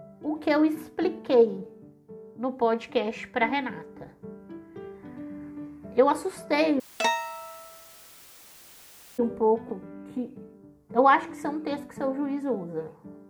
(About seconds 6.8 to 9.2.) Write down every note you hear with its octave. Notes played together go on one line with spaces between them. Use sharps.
E5 A#5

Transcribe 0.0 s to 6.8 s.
o que eu expliquei no podcast para Renata. Eu assustei